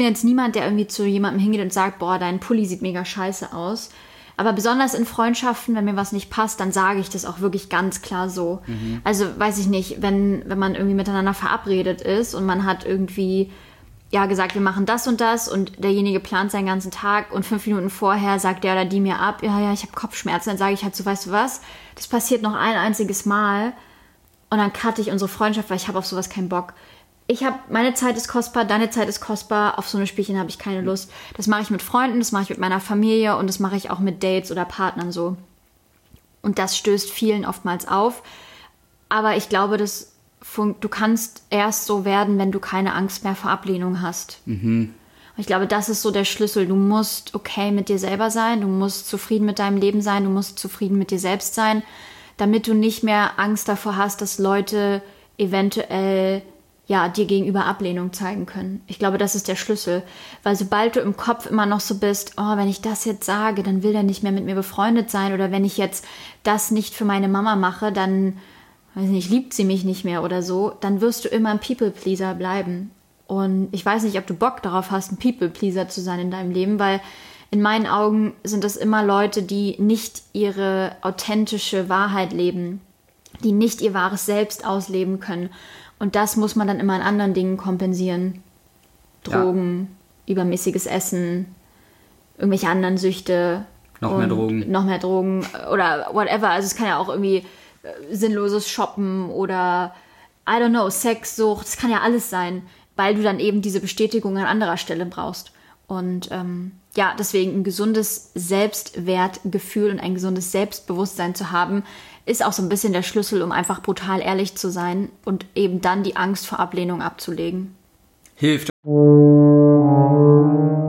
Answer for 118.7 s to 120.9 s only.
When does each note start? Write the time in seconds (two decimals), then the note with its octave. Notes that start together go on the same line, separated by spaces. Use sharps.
118.86 D3
119.78 C#3
120.09 D3
120.39 D#3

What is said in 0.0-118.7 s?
bin jetzt niemand, der irgendwie zu jemandem hingeht und sagt, boah, dein Pulli sieht mega scheiße aus. Aber besonders in Freundschaften, wenn mir was nicht passt, dann sage ich das auch wirklich ganz klar so. Also weiß ich nicht, wenn, wenn man irgendwie miteinander verabredet ist und man hat irgendwie ja gesagt, wir machen das und das und derjenige plant seinen ganzen Tag und fünf Minuten vorher sagt der oder die mir ab, ja, ja, ich habe Kopfschmerzen, dann sage ich halt so, weißt du was, das passiert noch ein einziges Mal und dann cutte ich unsere Freundschaft, weil ich habe auf sowas keinen Bock. Ich habe, meine Zeit ist kostbar, deine Zeit ist kostbar, auf so eine Spielchen habe ich keine Lust. Das mache ich mit Freunden, das mache ich mit meiner Familie und das mache ich auch mit Dates oder Partnern so. Und das stößt vielen oftmals auf. Aber ich glaube, das du kannst erst so werden, wenn du keine Angst mehr vor Ablehnung hast. Und ich glaube, das ist so der Schlüssel. Du musst okay mit dir selber sein, du musst zufrieden mit deinem Leben sein, du musst zufrieden mit dir selbst sein, damit du nicht mehr Angst davor hast, dass Leute eventuell ja, dir gegenüber Ablehnung zeigen können. Ich glaube, das ist der Schlüssel. Weil sobald du im Kopf immer noch so bist, oh, wenn ich das jetzt sage, dann will er nicht mehr mit mir befreundet sein. Oder wenn ich jetzt das nicht für meine Mama mache, dann, weiß ich nicht, liebt sie mich nicht mehr oder so, dann wirst du immer ein People-Pleaser bleiben. Und ich weiß nicht, ob du Bock darauf hast, ein People-Pleaser zu sein in deinem Leben, weil in meinen Augen sind das immer Leute, die nicht ihre authentische Wahrheit leben, die nicht ihr wahres Selbst ausleben können. Und das muss man dann immer in anderen Dingen kompensieren. Drogen, übermäßiges Essen, irgendwelche anderen Süchte. Noch mehr Drogen. Noch mehr Drogen oder whatever. Also es kann ja auch irgendwie äh, sinnloses Shoppen oder I don't know, Sexsucht, es kann ja alles sein, weil du dann eben diese Bestätigung an anderer Stelle brauchst. Und ähm, ja, deswegen ein gesundes Selbstwertgefühl und ein gesundes Selbstbewusstsein zu haben, ist auch so ein bisschen der Schlüssel, um einfach brutal ehrlich zu sein und eben dann die Angst vor Ablehnung abzulegen. Hilft